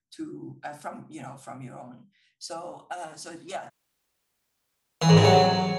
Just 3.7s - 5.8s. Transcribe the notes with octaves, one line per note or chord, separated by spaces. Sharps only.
E3
G#2
C3
F#3